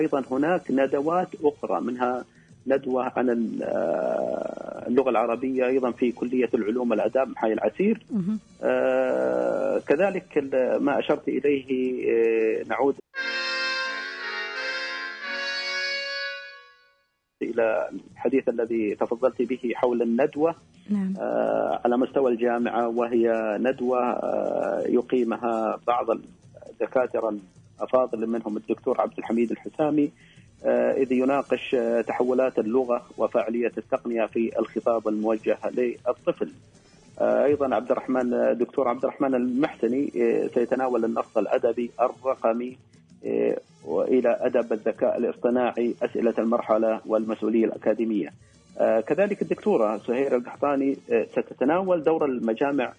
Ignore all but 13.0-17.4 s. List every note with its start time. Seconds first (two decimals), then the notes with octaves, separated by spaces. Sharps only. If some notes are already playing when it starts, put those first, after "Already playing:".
13.16 A#3 C#4 F4 A#4 C5
13.86 A3 C#4 F#4
14.19 G#4 A#4
14.54 A3 C#4 F4 A#4 C5
15.23 A#3 C#4 F#4 B4 C#5